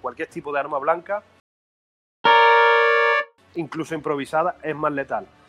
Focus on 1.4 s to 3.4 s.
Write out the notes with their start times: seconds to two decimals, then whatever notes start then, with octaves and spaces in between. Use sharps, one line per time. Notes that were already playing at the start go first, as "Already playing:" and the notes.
2.25 A#4 C#5 D5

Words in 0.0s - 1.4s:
Cualquier tipo de arma blanca,